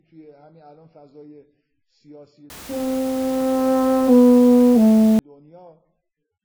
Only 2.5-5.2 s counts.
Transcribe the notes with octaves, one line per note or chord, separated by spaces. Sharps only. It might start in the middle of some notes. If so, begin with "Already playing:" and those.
C4
B3
A3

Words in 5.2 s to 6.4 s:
دنیا